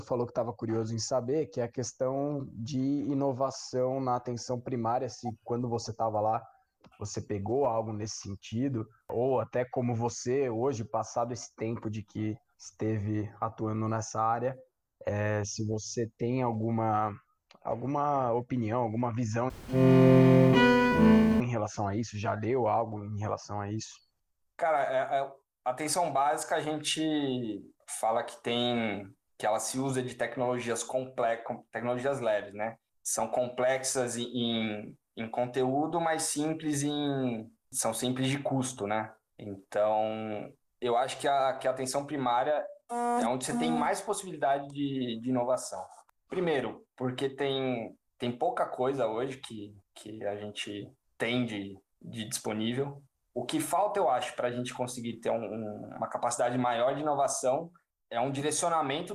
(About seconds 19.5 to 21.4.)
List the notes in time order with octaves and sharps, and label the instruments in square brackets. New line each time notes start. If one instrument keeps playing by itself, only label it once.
[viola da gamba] C3 F3
B3 B4
E2 E3 A3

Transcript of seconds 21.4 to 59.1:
em relação a isso, já leu algo em relação a isso? Cara, é, é, atenção básica a gente fala que tem que ela se usa de tecnologias complexas, tecnologias leves, né? São complexas em, em conteúdo, mas simples em são simples de custo, né? Então, eu acho que a, que a atenção primária é onde você tem mais possibilidade de, de inovação. Primeiro, porque tem, tem pouca coisa hoje que, que a gente tem de, de disponível. O que falta, eu acho, para a gente conseguir ter um, um, uma capacidade maior de inovação é um direcionamento